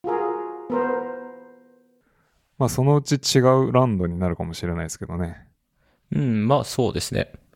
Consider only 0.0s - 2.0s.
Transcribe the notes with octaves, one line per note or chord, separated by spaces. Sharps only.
F4 F#4 G#4 A#4
B3 A#4 C5